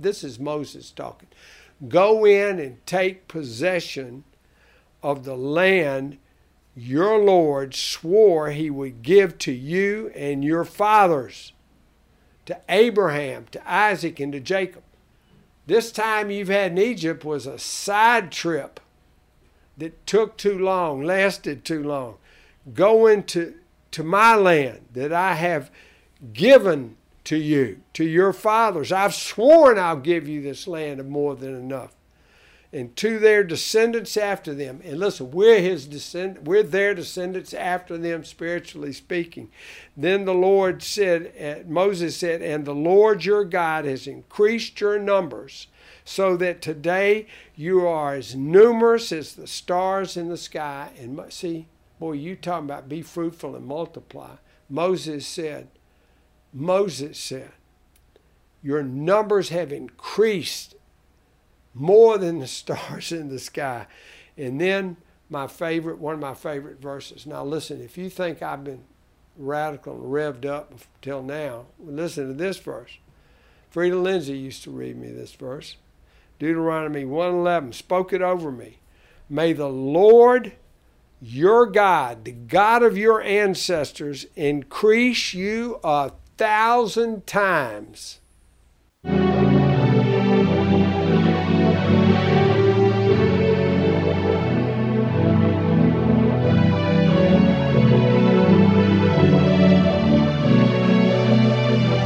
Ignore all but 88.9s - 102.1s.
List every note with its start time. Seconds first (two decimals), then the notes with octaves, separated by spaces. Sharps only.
89.03 E2 C#3 G3 F#4
89.36 F#4
89.70 B2 G3 A4
90.03 G4
90.37 F#2 E3 G3
91.03 F#2 E3 A3 F#4
91.37 F#4
91.70 G2 D3 F#3 A3 F#4
92.03 G4
92.37 A2 G3
93.04 F#2 C#3 F#3 A3 A4
93.70 F#2 E3 G3
94.37 B2 A3
95.04 G2 E3 A3
95.71 E2 B2 A3
96.38 G2 E3 G3 B4
96.71 D5
97.04 E2 C#3 F#3 A3 C#5
97.71 B2 F#3 A3 B4
98.04 A4
98.38 G2 E3 G3 A4
98.72 B4
99.05 F#2 D3 F#3 E5
99.39 D5
99.71 E2 D3 A3 D5
100.38 B2 F#3 A3 C#5
101.05 B2 A3 D5
101.39 D5
101.72 E2 B2 G3